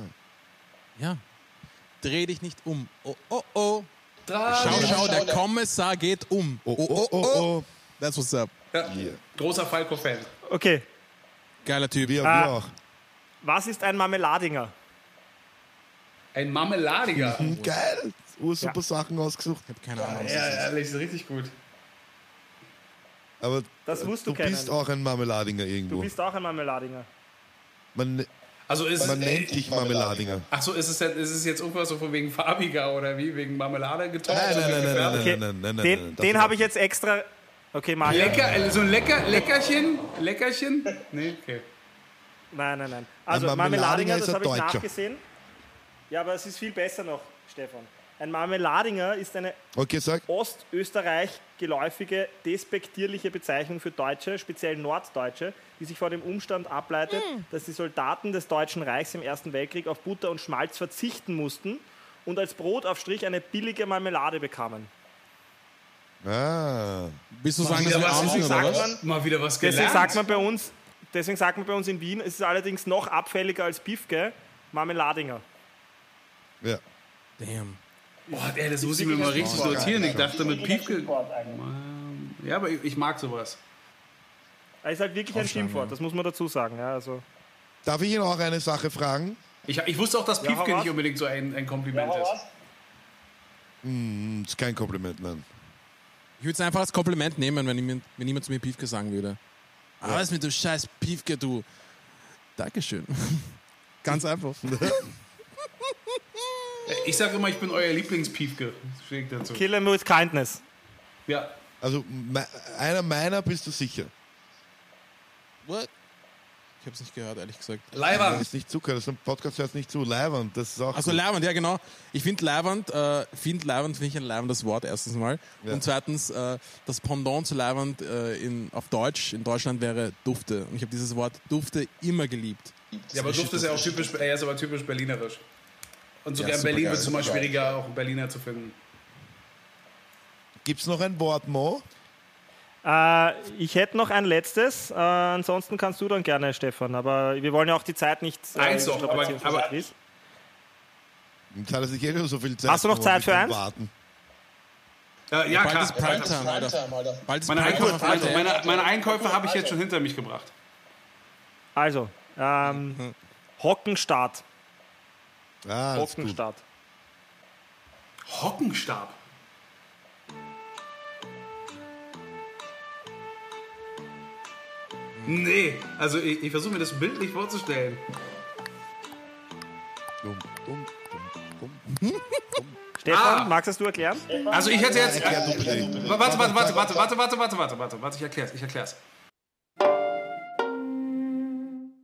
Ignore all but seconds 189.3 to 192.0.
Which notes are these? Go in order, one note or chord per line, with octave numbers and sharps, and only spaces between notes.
D3 G3 F5
C4 A#4